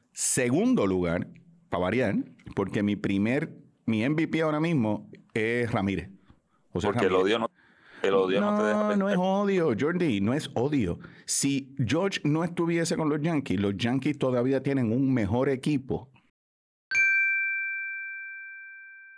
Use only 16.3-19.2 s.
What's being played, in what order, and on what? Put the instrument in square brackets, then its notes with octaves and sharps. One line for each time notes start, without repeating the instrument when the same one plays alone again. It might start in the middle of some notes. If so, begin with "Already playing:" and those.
[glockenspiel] G6 D7